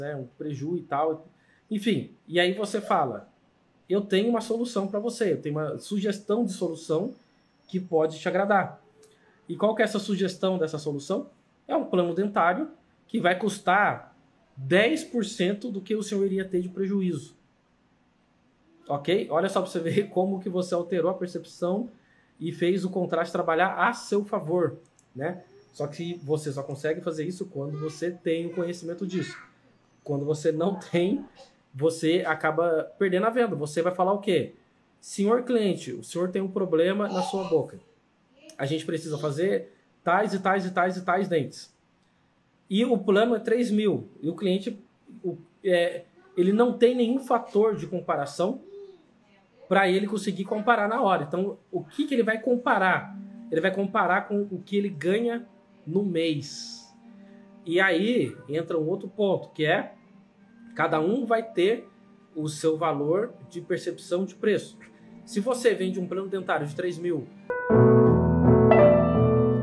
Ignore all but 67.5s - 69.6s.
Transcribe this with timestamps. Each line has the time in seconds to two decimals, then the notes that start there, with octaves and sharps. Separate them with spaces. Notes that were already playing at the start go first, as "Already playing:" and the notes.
Already playing: B4
67.70 B2 F#3 A3
68.07 E2
68.43 B2 F#3 A3
68.71 E5
68.79 E2 D5
69.14 B2 F#3 A3